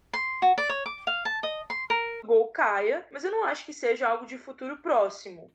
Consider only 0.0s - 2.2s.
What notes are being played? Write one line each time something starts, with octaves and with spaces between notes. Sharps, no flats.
C6
F#4
D5
C#5
D6
F5
A5
D#5
C6
A#4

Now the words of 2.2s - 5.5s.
gol caia, mas eu não acho que seja algo de futuro próximo.